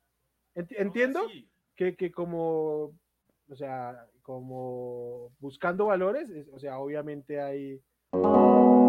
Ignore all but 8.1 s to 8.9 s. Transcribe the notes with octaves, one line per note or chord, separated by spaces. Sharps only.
F#2
G#3
B2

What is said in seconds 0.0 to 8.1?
Entiendo que, que, como, o sea, como buscando valores, o sea, obviamente hay,